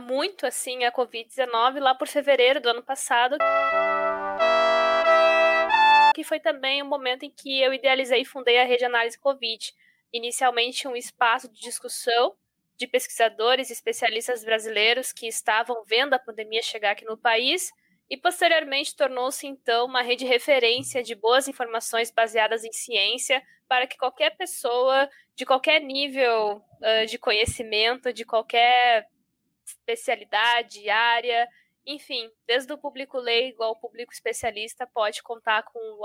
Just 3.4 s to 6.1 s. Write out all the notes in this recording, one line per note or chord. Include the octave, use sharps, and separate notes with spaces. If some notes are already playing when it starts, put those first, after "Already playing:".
Already playing: C#4 G4 E5
G3 D4 G4
A#3 C#4 E4 G4 E5
A#3 E4 G4 E5
G3 D4 F4 A5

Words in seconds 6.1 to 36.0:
que foi também o momento em que eu idealizei e fundei a Rede Análise Covid. Inicialmente um espaço de discussão de pesquisadores e especialistas brasileiros que estavam vendo a pandemia chegar aqui no país e posteriormente tornou-se então uma rede de referência de boas informações baseadas em ciência para que qualquer pessoa de qualquer nível uh, de conhecimento, de qualquer especialidade, área, enfim, desde o público leigo ao público especialista, pode contar com o